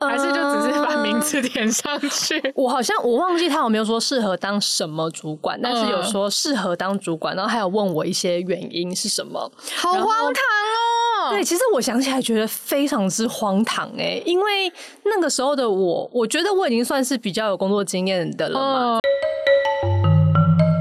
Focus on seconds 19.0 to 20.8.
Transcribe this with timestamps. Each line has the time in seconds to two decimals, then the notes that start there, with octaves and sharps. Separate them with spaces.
19.04 C#5
19.23 D#5
19.47 C#5
19.65 A5
19.83 G2
20.04 D#3
20.35 E3
20.59 D#5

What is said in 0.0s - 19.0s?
还是就只是把名字填上去？呃，我好像我忘记他有没有说适合当什么主管，但是有说适合当主管，然后还有问我一些原因是什么。好荒唐哦！对，其实我想起来觉得非常之荒唐哎，因为那个时候的我，我觉得我已经算是比较有工作经验的了。